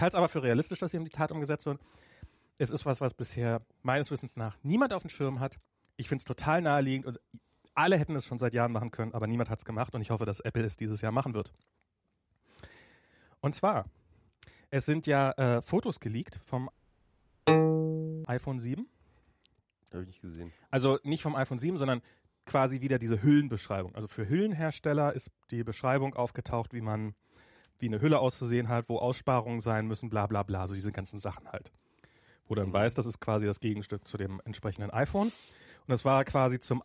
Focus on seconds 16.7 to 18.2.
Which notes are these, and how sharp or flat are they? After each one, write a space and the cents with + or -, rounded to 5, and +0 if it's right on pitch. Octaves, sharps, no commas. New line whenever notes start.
D#3 +35